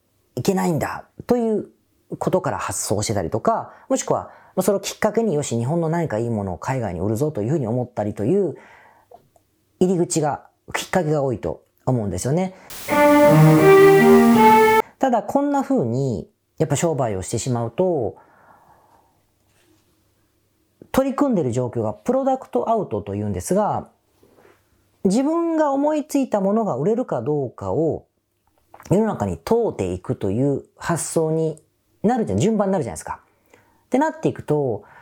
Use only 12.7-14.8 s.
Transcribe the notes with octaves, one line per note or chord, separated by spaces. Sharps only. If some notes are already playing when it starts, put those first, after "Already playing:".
D4
D#3
G4
A#3
A4